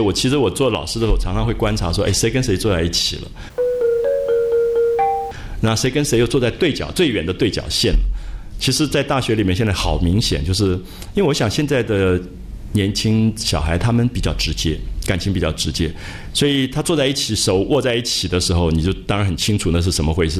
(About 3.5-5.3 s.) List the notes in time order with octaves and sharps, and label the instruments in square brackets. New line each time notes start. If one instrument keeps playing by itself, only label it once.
[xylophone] B4
A#4
C#5
A#4
A#4
A#4
G5